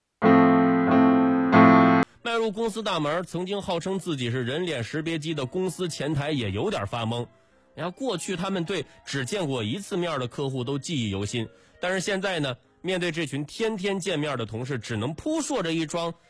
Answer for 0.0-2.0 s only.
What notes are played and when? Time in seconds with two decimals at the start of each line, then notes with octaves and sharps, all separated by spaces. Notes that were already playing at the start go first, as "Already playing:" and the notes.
0.22 A2 F3 A3 C4
0.87 A2 F3 A3 C4
1.53 A2 F3 A3 C4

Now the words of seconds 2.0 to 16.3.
迈入公司大门，曾经号称自己是人脸识别机的公司前台也有点发懵。然后过去他们对只见过一次面的客户都记忆犹新，但是现在呢，面对这群天天见面的同事，只能扑朔着一双